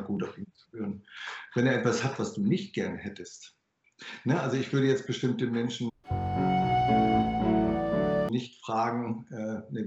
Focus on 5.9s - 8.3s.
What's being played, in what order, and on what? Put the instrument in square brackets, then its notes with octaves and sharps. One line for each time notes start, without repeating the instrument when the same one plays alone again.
[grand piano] F#1 [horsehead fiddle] F#5
[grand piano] F#2 C#3 F#3
B1
A2 E3 A3 C#4
A1
A2 F#3 A3 E4
[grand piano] E2 [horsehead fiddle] D5
[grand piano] D3 F#3 A3 E4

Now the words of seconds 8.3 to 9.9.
nicht fragen, äh, ne,